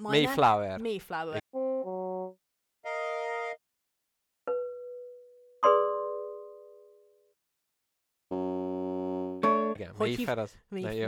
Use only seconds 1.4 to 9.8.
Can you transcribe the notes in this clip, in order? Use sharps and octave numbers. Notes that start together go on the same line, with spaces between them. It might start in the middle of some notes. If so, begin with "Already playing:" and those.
C4
F#3
A#4 D#5 F5
B4
G#4 B4 D5 C6 D#6
F#2
A3 D4 C#5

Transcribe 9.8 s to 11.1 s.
Igen, Hogy Mayfair az- May-.